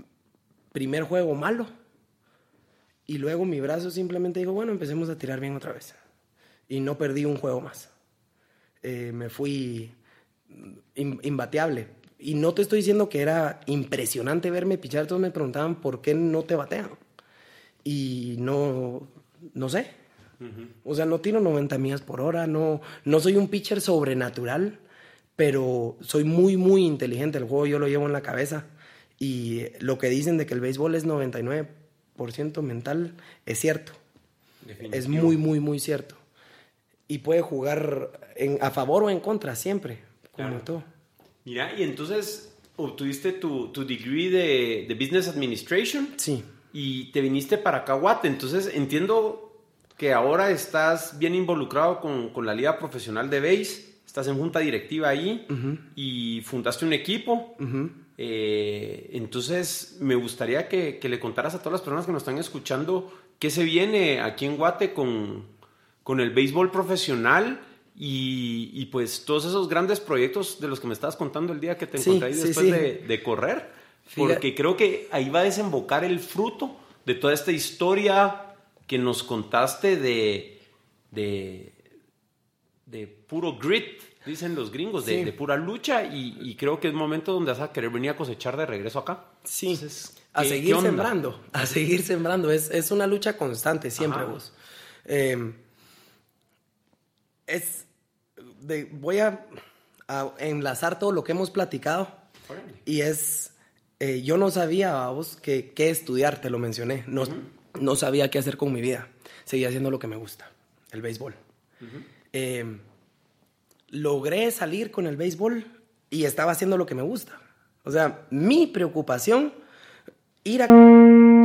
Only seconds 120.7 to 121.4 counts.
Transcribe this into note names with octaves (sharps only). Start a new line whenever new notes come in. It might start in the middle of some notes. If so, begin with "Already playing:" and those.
Already playing: A#3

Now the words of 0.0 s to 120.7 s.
primer juego malo. Y luego mi brazo simplemente dijo, bueno, empecemos a tirar bien otra vez. Y no perdí un juego más. Eh, me fui imbateable. Y no te estoy diciendo que era impresionante verme pichar, todos me preguntaban por qué no te batean. Y no, no sé. O sea, no tiro 90 millas por hora, no, no soy un pitcher sobrenatural, pero soy muy, muy inteligente. El juego yo lo llevo en la cabeza. Y lo que dicen de que el béisbol es 99% mental es cierto. Es muy, muy, muy cierto. Y puede jugar en, a favor o en contra siempre. Mira, y entonces obtuviste tu, tu degree de, de, Business Administration. Sí. Y te viniste para Caguate. Entonces entiendo que ahora estás bien involucrado con, con la Liga Profesional de Base. Estás en junta directiva ahí y fundaste un equipo. Eh, entonces, me gustaría que, que, le contaras a todas las personas que nos están escuchando qué se viene aquí en Guate con, con el béisbol profesional y, pues todos esos grandes proyectos de los que me estabas contando el día que te encontré ahí después De, correr, porque creo que ahí va a desembocar el fruto de toda esta historia que nos contaste de, de, de puro grit, dicen los gringos, de, pura lucha, y, creo que es momento donde vas a querer venir a cosechar de regreso acá. Sí, a seguir sembrando, a seguir sembrando, es, es una lucha constante siempre vos. Eh, es de, voy a, enlazar todo lo que hemos platicado y es eh, yo no sabía vos que qué estudiar te lo mencioné no sabía qué hacer con mi vida. Seguía haciendo lo que me gusta el béisbol. Em, logré salir con el béisbol y estaba haciendo lo que me gusta. O sea mi preocupación ir a